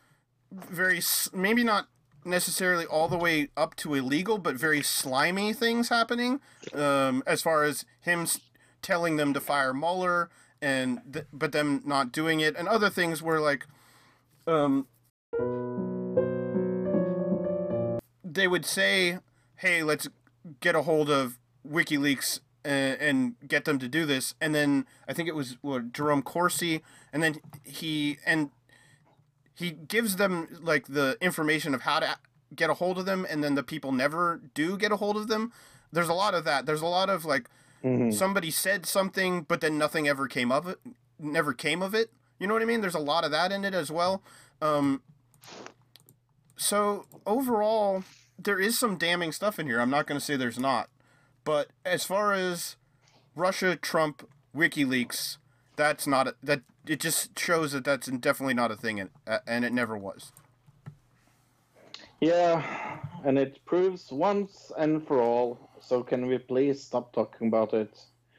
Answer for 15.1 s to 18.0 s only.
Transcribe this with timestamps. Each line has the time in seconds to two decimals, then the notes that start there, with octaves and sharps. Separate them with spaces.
15.33 A#4
15.39 B2 B4
15.77 F#3
16.16 B2 C5
16.54 F#3
16.85 D5
16.93 F3 C#5
17.19 D5
17.32 F3
17.44 D5
17.70 A#2 D5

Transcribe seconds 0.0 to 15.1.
very maybe not necessarily all the way up to illegal, but very slimy things happening. Um, as far as him telling them to fire Mueller, and th- but them not doing it, and other things where like um,